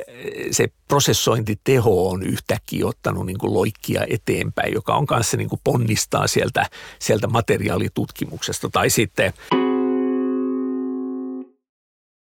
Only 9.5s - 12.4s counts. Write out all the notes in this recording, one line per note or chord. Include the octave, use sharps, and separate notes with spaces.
C4 F#4 G#4 B5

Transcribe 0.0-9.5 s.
se prosessointiteho on yhtäkkiä ottanut niin kuin loikkia eteenpäin, joka on kanssa niin kuin ponnistaa sieltä, sieltä materiaalitutkimuksesta. Tai sitten,